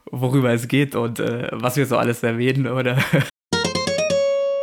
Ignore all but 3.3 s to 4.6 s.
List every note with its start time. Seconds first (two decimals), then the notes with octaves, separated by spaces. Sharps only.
3.53 A#4
3.64 C5
3.75 C5
3.87 C#5
3.98 D#5
4.10 C#5